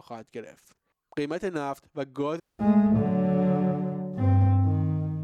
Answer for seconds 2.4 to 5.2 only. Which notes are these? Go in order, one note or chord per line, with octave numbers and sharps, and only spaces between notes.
G#3 A3
D3 F#3
G2 C4
D#3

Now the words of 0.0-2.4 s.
خواهد گرفت. قیمت نفت و گاز